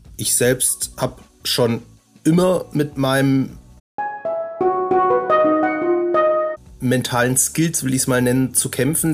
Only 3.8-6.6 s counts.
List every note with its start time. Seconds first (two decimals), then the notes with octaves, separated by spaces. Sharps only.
3.98 G#5
4.25 E5
4.61 F#4
4.91 F#4
5.10 B4
5.30 D#5
5.45 D#4
5.63 F#5
5.82 F4
6.14 D#5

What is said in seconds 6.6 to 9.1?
mentalen Skills, will ich es mal nennen, zu kämpfen.